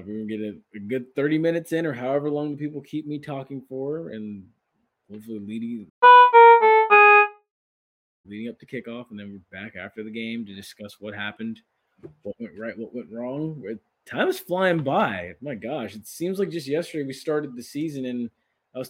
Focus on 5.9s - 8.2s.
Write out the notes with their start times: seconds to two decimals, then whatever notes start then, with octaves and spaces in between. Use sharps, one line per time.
6.03 B4
6.33 A#4
6.61 A4
6.91 G#4